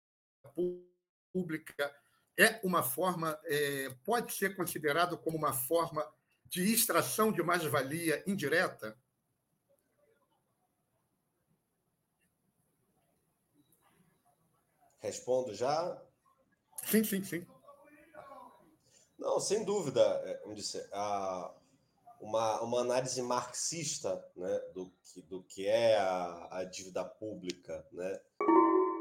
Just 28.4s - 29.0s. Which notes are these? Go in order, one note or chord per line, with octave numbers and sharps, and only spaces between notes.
G#4
E4
F#4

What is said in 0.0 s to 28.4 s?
pública é uma forma, é, pode ser considerado como uma forma de extração de mais-valia indireta? Respondo já? Sim, sim, sim. Não, sem dúvida, é, como disse, a, uma, uma análise marxista né, do, que, do que é a, a dívida pública, né,